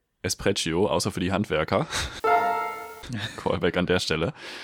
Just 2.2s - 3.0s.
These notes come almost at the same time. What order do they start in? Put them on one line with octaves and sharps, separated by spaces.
A4 F5 A#5